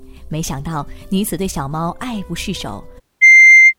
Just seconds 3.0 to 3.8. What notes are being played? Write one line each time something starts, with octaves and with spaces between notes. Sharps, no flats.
C7